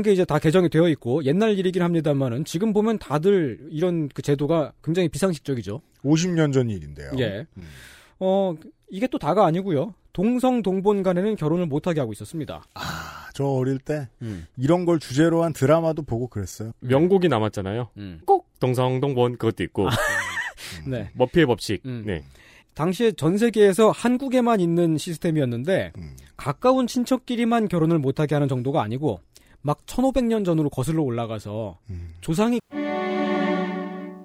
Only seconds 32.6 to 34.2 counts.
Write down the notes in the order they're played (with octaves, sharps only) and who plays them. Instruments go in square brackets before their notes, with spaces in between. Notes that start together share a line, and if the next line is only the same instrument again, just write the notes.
[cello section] F#3 G#3 D4 F#4